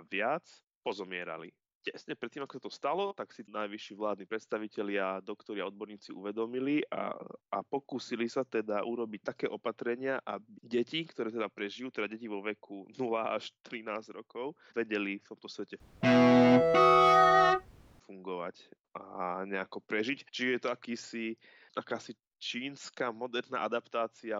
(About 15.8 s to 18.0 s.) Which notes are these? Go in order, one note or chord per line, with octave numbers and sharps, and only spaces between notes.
B2 E3 E5
F#4 D#6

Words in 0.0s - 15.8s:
viac, pozomierali tesne predtým, ako sa to stalo, tak si najvyšší vládni predstavitelia, doktori a odborníci uvedomili a, a pokúsili sa teda urobiť také opatrenia, aby deti, ktoré teda prežijú, teda deti vo veku 0 až 13 rokov, vedeli v tomto svete